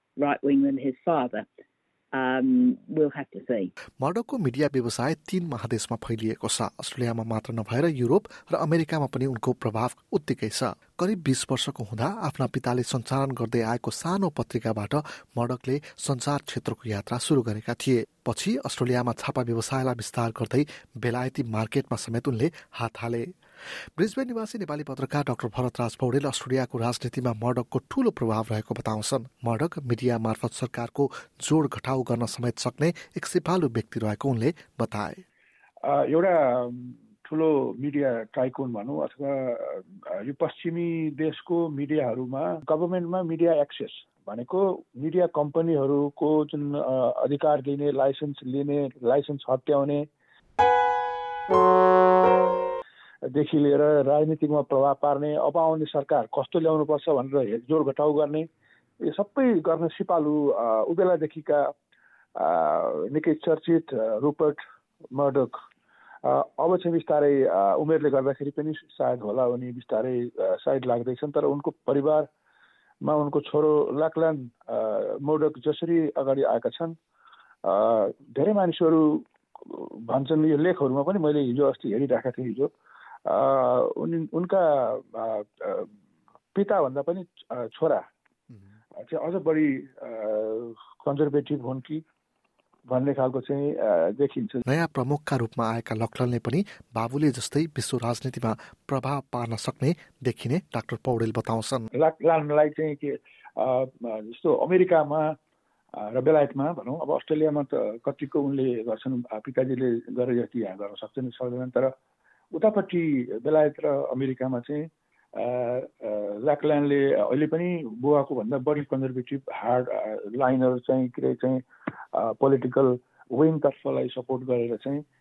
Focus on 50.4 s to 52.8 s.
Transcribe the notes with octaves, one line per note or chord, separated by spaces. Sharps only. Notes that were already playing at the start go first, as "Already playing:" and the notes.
B4 F#5 G#5
F#3 A4 C6
A#4 C5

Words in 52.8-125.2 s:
देखि लिएर राजनीतिकमा प्रभाव पार्ने अब आउने सरकार कस्तो ल्याउनुपर्छ भनेर हेरजोड घटाउ गर्ने यो सबै गर्न सिपालु उबेलादेखिका निकै चर्चित रुपर्ट मर्डक अब चाहिँ बिस्तारै उमेरले गर्दाखेरि पनि सायद होला उनी बिस्तारै साइड लाग्दैछन् तर उनको परिवारमा उनको छोरो लाकलान अ, मोडक जसरी अगाडि आएका छन् धेरै मानिसहरू भन्छन् यो लेखहरूमा पनि मैले हिजो अस्ति हेरिरहेका थिएँ हिजो। उनी उनका पिताभन्दा पनि छोरा। चाहिँ अझ बढी कन्जर्भेटिभ हुन् कि भन्ने खालको चाहिँ देखिन्छ। नयाँ प्रमुखका रूपमा आएका लक्लनले पनि बाबुले जस्तै विश्व राजनीतिमा प्रभाव पार्न सक्ने देखिने डाक्टर पौडेल बताउँछन्। लानलाई चाहिँ के जस्तो अमेरिकामा र बेलायतमा भनौँ अब अस्ट्रेलियामा त कतिको उनले गर्छन् पिताजीले गरे जति यहाँ गर्न सक्छन् सक्दैनन् तर उतापट्टि बेलायत र अमेरिकामा चाहिँ ल्याकल्यान्डले अहिले पनि बुवाको भन्दा बढी कन्जर्भेटिभ हार्ड अ, लाइनर चाहिँ के अरे चाहिँ पोलिटिकल विङतर्फलाई सपोर्ट गरेर चाहिँ